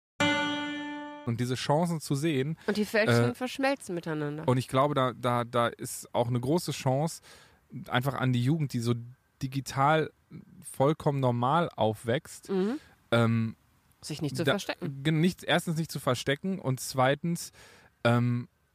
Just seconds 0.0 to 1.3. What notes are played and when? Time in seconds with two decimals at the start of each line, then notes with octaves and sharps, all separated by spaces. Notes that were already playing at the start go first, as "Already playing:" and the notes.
0.20 D4